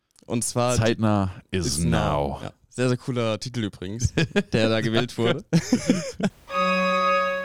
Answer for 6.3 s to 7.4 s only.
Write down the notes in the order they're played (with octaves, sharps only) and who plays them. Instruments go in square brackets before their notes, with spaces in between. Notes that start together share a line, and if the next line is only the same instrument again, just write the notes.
[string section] F#3 D#6 [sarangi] C#5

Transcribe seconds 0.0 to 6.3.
Und zwar. Zeitnah is, is now. Ja. Sehr, sehr cooler Titel übrigens, der da gewählt wurde.